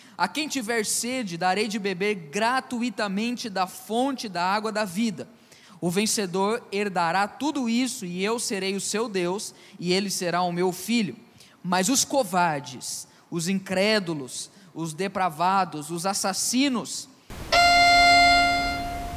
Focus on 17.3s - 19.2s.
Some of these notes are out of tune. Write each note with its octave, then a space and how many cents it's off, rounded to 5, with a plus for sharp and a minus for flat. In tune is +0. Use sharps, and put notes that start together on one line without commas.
C#4 +0 F5 +0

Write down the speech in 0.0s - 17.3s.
A quem tiver sede, darei de beber gratuitamente da fonte da água da vida. O vencedor herdará tudo isso, e eu serei o seu Deus, e ele será o meu filho. Mas os covardes, os incrédulos, os depravados, os assassinos,